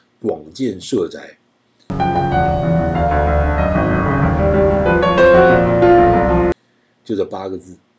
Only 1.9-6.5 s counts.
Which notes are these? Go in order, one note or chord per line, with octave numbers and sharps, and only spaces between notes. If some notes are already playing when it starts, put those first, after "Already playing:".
Already playing: F#2 C#3
F3 G5
C#3 G5
E1 F#5
E1
E2
E2
D2 F5
D2
D2
D3
F#2 D#5
G#1
F#2
C#3
D#2
G3
G3
G3
F3 B4
F3 C#5
F2 C5
F2 F#4
A#2
A#2
F3 F4
B1
C2
F3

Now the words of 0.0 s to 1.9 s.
广建设宅，